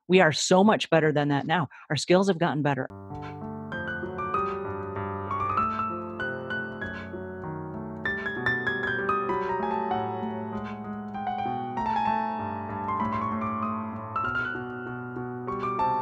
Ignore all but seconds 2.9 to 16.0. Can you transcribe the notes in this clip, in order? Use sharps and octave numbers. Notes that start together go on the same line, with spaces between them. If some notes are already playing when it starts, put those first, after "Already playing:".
Already playing: G2
D3
A3
F2 G6
F#6
F#3
D6
G3 D#6
G2
G2
G3 C#6
D6
D#6
A3 E6
E6
F3
C3 F#6
A3 F#6
F#2 G#6
F#3
D#3
A3
G3 A6
G#6
B2
A6
G3 G#6
G#6
G6
G3
D#6
F#3 B5
A#5
A3 G#5
A5
A2 F#5
A2
G#3
G#3
G#3 G5
F#5
G5
B2
A3 A#5
A5
G#5
A3 A5
G2
G2
C6
A2 B5
C6
C#6
A2
D6
A3 D#6
A2
E6
B2 F6
F6
F#6
B2
B2
B2
G3 C#6
D6
C3 A5